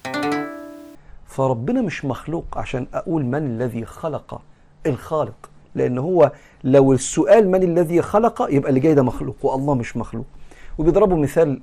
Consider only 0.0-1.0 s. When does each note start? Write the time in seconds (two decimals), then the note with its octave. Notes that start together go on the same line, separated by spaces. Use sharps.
0.05 C3
0.14 D4
0.23 D3
0.32 E4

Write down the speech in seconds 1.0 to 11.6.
فربنا مش مخلوق عشان أقول من الذي خلق الخالق لأن هو لو السؤال من الذي خلق يبقى اللي جاي ده مخلوق والله مش مخلوق. وبيضربوا مثال